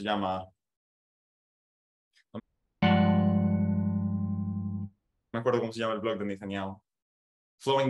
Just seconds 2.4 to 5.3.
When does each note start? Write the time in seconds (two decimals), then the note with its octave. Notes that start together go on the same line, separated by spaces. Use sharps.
2.83 G2 F3 G#3 D5 F#5